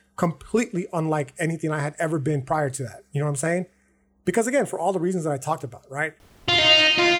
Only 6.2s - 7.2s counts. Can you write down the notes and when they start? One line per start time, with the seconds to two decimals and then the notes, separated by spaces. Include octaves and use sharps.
6.48 F4
6.58 D#4
6.98 F4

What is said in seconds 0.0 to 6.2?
completely unlike anything I had ever been prior to that. You know what I'm saying? Because again, for all the reasons that I talked about, right?